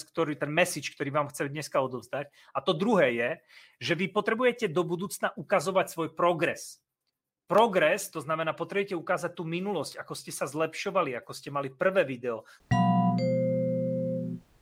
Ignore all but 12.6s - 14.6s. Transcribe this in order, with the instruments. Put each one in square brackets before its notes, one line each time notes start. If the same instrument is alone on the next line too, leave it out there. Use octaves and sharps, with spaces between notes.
[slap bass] B2 F3 G#3 [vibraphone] F#3 F5 B5
[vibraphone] C5